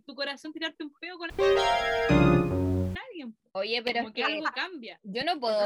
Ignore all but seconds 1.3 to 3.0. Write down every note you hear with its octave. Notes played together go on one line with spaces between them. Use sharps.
G4 C5 C#5 D#5
A#4 E5 F5 G5 A#5 G#6
C2 C#3 F3 D4 F4 D#6
F#2